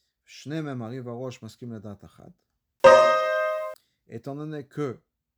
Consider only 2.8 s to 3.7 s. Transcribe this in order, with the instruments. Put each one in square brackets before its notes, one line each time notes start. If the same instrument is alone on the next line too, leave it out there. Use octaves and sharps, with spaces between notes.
[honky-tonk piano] C5 D#5